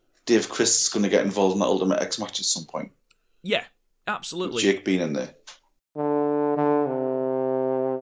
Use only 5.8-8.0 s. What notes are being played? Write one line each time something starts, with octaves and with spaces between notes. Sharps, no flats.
D3
D3
C3